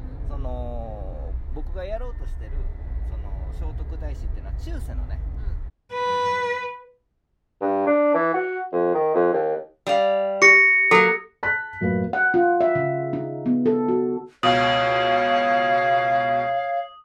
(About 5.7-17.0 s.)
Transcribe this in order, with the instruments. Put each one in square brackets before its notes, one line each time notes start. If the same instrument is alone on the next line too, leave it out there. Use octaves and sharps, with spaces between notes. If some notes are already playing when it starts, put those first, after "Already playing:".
[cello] B4
[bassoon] G2
D4
E3
F#4
F2
D#3
F2
D#2
[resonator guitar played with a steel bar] G3 F5
[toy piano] G4 [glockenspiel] A#6 C#7
[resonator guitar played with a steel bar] F#3 A#3 [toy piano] A4
[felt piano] A5 F#6 B6
A1 F#2 A#3 B4
[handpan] F#5
F4
E5
C#3
D#4
B3
A4
F#4
[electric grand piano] C#2 B2 [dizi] C#5 [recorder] F5 [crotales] D#6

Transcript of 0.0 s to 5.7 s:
その僕がやろうとしてるその聖徳太子っていうのは中世のね